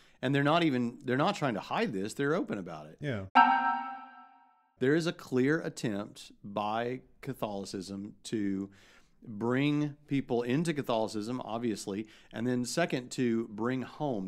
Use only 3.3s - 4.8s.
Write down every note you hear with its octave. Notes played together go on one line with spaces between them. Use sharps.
F#5 G5 A5 A#5 E6 G6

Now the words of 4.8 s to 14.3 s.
There is a clear attempt by Catholicism to bring people into Catholicism, obviously, and then second to bring home.